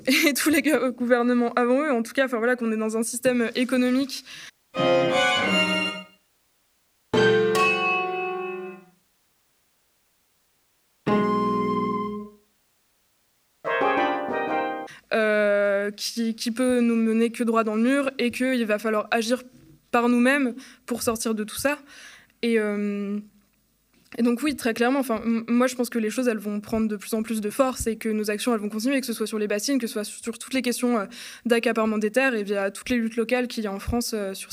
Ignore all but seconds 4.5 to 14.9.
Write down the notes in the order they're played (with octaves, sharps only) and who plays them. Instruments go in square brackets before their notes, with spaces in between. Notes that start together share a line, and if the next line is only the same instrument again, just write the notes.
[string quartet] C#3 F3 C4 D#5
C#5 F#5 G#5 C6 D6
G2 F#3 D#4 F6
[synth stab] B2 G6 [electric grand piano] F3 G3 [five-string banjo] A3 A4
[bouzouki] F#4
[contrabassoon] B1 [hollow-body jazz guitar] G#3 [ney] C6
[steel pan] A#4 C5 C#5 D#5 E5
C#4 G4 G#4 C5 C#5 G5
D4 F4 D5 G5 A5 B5
B3 G4 A#4 D#5 G5
D#4 A#4 C5 F5 G5